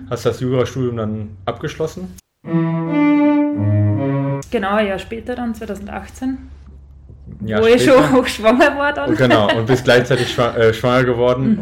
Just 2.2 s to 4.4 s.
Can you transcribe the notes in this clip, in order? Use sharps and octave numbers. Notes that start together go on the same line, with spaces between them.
E3
D4
G#2
C#3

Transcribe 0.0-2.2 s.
Hast das Jurastudium dann abgeschlossen?